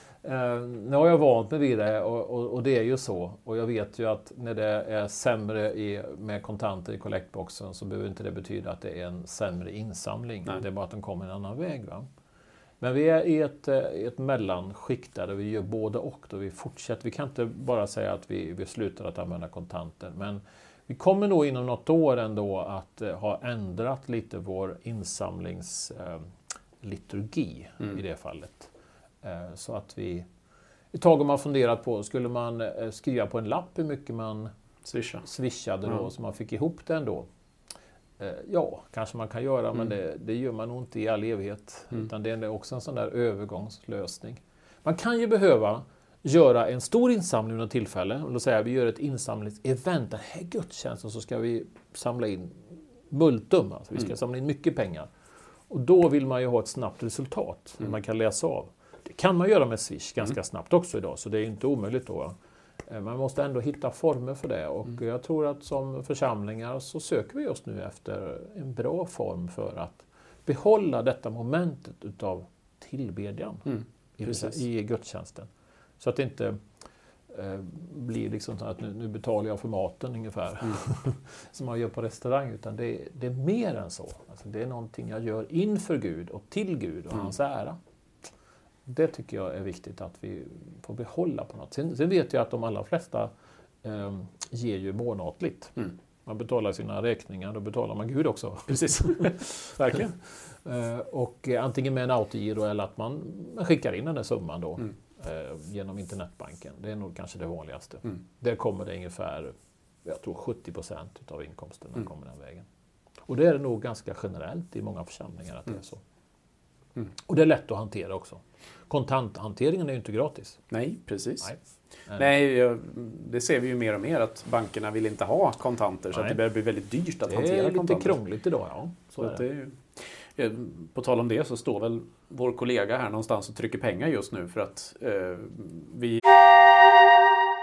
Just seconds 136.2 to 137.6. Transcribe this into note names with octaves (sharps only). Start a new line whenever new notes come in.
G4 F5 A#5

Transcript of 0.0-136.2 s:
Eh, nu har jag vant mig vid det och, och, och, det är ju så. Och jag vet ju att när det är sämre i, med kontanter i kollektboxen så behöver inte det betyda att det är en sämre insamling. Nej. Det är bara att den kommer en annan väg. Va? Men vi är i ett, eh, ett mellanskikt där vi gör både och. Då vi fortsätter. Vi kan inte bara säga att vi, vi slutar att använda kontanter. Men vi kommer nog inom något år ändå att eh, ha ändrat lite vår insamlingsliturgi eh, mm. i det fallet. Så att vi... Ett tag har man funderat på, skulle man skriva på en lapp hur mycket man Swisha. swishade då, mm. så man fick ihop det ändå? Eh, ja, kanske man kan göra, mm. men det, det, gör man nog inte i all evighet. Mm. Utan det är också en sån där övergångslösning. Man kan ju behöva göra en stor insamling under tillfälle. Och då säger vi gör ett insamlingsevent. Den här gudstjänsten så ska vi samla in multum. Alltså vi ska mm. samla in mycket pengar. Och då vill man ju ha ett snabbt resultat mm. man kan läsa av. Det kan man göra med Swish ganska mm. snabbt också idag, så det är inte omöjligt då. Eh, man måste ändå hitta former för det och mm. jag tror att som församlingar så söker vi just nu efter en bra form för att behålla detta momentet utav tillbedjan mm. i, i gudstjänsten. Så att det inte eh, blir liksom så att nu, nu, betalar jag för maten ungefär. Mm. som man gör på restaurang. Utan det, det är mer än så. Alltså det är någonting jag gör inför Gud och till Gud och mm. hans ära. Det tycker jag är viktigt att vi får behålla på något Sen, sen vet jag att de allra flesta eh, ger ju månatligt. Mm. Man betalar sina räkningar, då betalar man Gud också. Precis, verkligen. eh, och eh, antingen med en autogiro eller att man, man skickar in den där summan då mm. eh, genom internetbanken. Det är nog kanske det vanligaste. Mm. Där kommer det ungefär, jag tror 70 procent av inkomsten mm. kommer den vägen. Och det är det nog ganska generellt i många församlingar att det är mm. så. Mm. Och det är lätt att hantera också. Kontanthanteringen är ju inte gratis. Nej, precis. Nej. Nej, det ser vi ju mer och mer att bankerna vill inte ha kontanter Nej. så att det börjar bli väldigt dyrt att hantera kontanter. Det är lite krångligt idag, ja. Så så är det. Eh, på tal om det så står väl vår kollega här någonstans och trycker pengar just nu för att eh, vi...